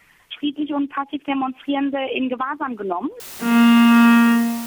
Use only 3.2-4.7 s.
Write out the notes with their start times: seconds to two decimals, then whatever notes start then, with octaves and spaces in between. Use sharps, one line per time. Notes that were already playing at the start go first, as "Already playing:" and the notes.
3.43 A#3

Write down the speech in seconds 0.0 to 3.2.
friedlich und passiv Demonstrierende in Gewahrsam genommen.